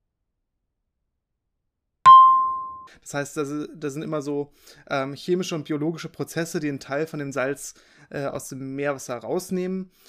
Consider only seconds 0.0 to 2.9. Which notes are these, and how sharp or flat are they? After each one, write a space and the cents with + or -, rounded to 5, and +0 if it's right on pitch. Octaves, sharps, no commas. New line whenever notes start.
C6 +5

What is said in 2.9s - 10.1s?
Das heißt, da, sind immer so ähm, chemische und biologische Prozesse, die einen Teil von dem Salz äh, aus dem Meerwasser rausnehmen